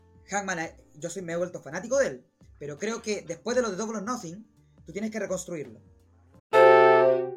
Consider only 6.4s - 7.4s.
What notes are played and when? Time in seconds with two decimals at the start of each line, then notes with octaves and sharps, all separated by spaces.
6.54 C3 F#4 G4 A4 C5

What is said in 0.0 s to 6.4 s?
Hangman, eh, yo soy, me he vuelto fanático de él. Pero creo que después de lo de Double or Nothing, tú tienes que reconstruirlo.